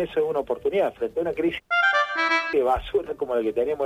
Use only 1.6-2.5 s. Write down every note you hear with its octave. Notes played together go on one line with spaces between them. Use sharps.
F5
G5
D5
E4
E4